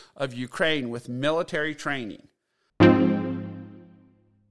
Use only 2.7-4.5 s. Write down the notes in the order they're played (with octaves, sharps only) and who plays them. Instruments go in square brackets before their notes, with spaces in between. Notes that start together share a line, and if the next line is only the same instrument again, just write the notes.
[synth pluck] G#2 F3 C4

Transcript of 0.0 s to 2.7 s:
of Ukraine with military training.